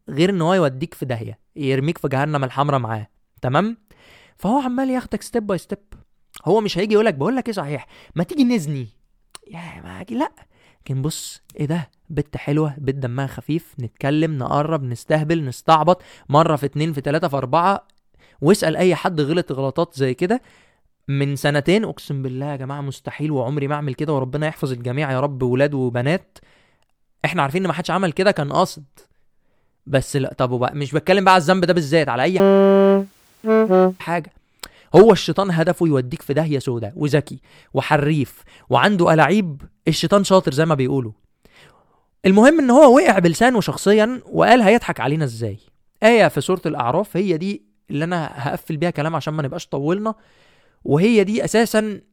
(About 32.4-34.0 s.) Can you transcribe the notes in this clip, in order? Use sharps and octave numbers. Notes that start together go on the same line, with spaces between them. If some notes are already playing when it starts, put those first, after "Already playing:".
Already playing: G3
A3
F#3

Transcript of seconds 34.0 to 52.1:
حاجة. هو الشيطان هدفه يوديك في داهية سوداء وذكي وحريف وعنده ألاعيب الشيطان شاطر زي ما بيقولوا. المهم إن هو وقع بلسانه شخصيا وقال هيضحك علينا إزاي. آية في سورة الأعراف هي دي اللي أنا هقفل بيها كلام عشان ما نبقاش طولنا. وهي دي أساسا ال